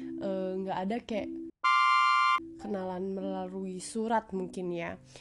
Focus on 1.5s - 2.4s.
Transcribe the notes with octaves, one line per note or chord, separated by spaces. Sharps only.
C6 D6 F6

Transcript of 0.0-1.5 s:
eh, nggak uh, ada kayak